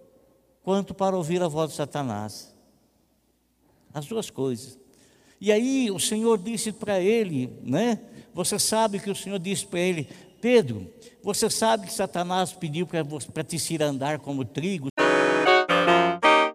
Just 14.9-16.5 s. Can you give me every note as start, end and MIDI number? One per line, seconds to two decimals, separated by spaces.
14.98 15.42 49
14.98 15.42 52
14.98 15.42 54
14.98 15.42 63
14.98 15.42 71
15.45 15.60 56
15.45 15.60 63
15.45 15.60 66
15.45 15.60 73
15.45 15.60 78
15.69 15.86 43
15.69 15.86 53
15.86 16.11 42
15.86 16.11 53
16.23 16.45 58
16.23 16.45 61
16.23 16.45 63
16.23 16.45 67